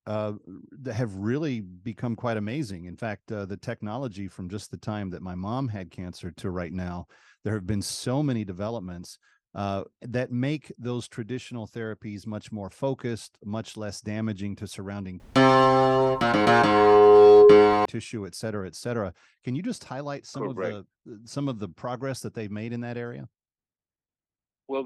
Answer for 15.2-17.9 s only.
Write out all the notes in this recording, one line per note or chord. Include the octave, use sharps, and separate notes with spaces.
C3
A#2
G#2
A#2
G#2
G#2